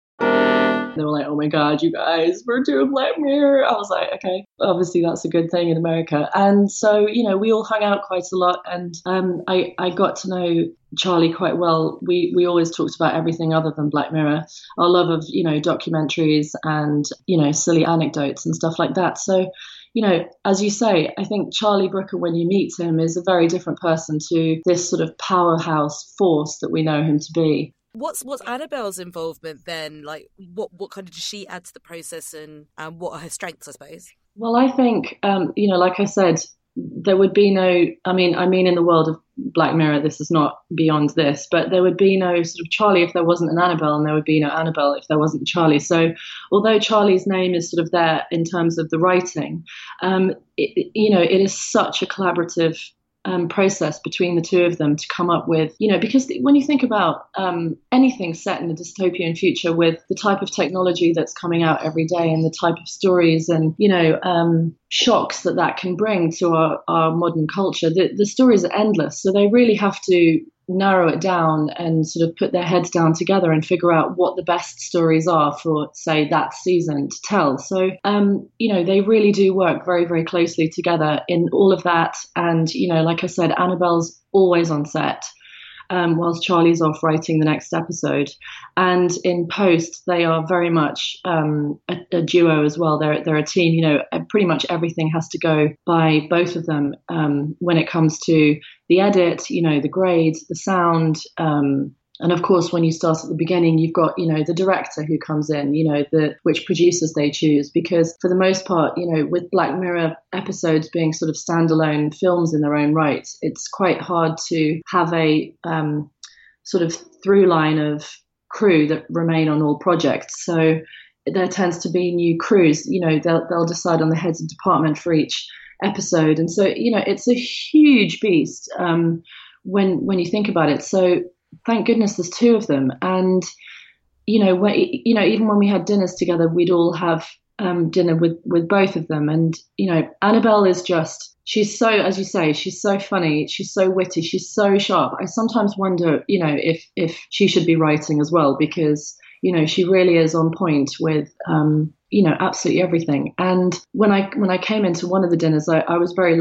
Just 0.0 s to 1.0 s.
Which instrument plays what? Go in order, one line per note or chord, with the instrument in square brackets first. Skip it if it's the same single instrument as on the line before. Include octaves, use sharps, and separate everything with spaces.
[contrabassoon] E1 [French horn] C3 [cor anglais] D4 [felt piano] A#4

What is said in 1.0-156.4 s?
They were like, "Oh my god, you guys, we're doing Black Mirror." I was like, "Okay, obviously that's a good thing in America." And so you know we all hung out quite a lot, and um, I I got to know Charlie quite well. We we always talked about everything other than Black Mirror. Our love of you know documentaries and you know silly anecdotes and stuff like that. So, you know, as you say, I think Charlie Brooker, when you meet him, is a very different person to this sort of powerhouse force that we know him to be. What's what's Annabel's involvement then? Like, what what kind of does she add to the process, and and what are her strengths? I suppose. Well, I think um, you know, like I said, there would be no i mean i mean in the world of black mirror this is not beyond this but there would be no sort of charlie if there wasn't an annabel and there would be no annabel if there wasn't charlie. So although charlie's name is sort of there in terms of the writing um, it, you know it is such a collaborative um, process between the two of them to come up with, you know, because when you think about um, anything set in a dystopian future with the type of technology that's coming out every day and the type of stories and, you know, um, shocks that that can bring to our, our modern culture, the, the stories are endless. So they really have to narrow it down and sort of put their heads down together and figure out what the best stories are for, say, that season to tell. So, um, you know, they really do work very, very closely together in all of that. And, you know, like I said, Annabel's always on set um, whilst Charlie's off writing the next episode. And in post, they are very much um, a, a, duo as well. They're they're a team. You know, pretty much everything has to go by both of them um, when it comes to the edit. You know, the grades, the sound. Um, and of course, when you start at the beginning, you've got, you know, the director who comes in, you know, the which producers they choose. Because for the most part, you know, with Black Mirror episodes being sort of standalone films in their own right, it's quite hard to have a um, sort of through line of crew that remain on all projects. So there tends to be new crews. You know, they'll they'll decide on the heads of department for each episode, and so you know, it's a huge beast. Um, when when you think about it. So thank goodness there's two of them. And you know, you know, even when we had dinners together, we'd all have um, dinner with with both of them. And you know, Annabel is just she's so, as you say, she's so funny, she's so witty, she's so sharp. I sometimes wonder, you know, if if she should be writing as well because you know she really is on point with um, you know absolutely everything. And when I when I came into one of the dinners, I, I was very